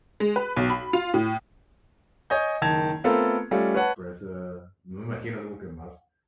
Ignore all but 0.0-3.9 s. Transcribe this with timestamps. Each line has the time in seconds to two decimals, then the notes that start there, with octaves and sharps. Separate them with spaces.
0.20 G#3
0.36 B4
0.57 B1
0.70 B5
0.93 F4
1.14 A2
2.30 C#5 D#5 G#5 G6
2.62 F#1 D#3 A5 G#6 F7
3.04 A3 B3 C4 F4 A4 A#4
3.51 G3 A3 C#4 F4
3.74 B4 C#5 F#5 A5